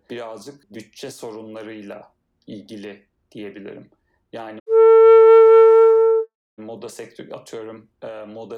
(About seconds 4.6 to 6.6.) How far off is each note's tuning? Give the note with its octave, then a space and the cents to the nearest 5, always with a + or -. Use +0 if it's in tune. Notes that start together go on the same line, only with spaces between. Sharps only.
A4 +35